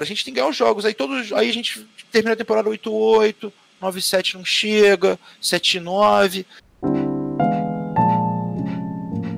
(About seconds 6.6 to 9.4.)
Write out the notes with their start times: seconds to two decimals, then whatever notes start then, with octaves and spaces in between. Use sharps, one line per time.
6.83 D3 G3 C4 E4
7.39 E3 G#3 B3 D4 F5
7.96 A#2 F3 G#3 A5
8.54 C3 F3 G#3 C#4
9.11 A2 F3 A#3 C#4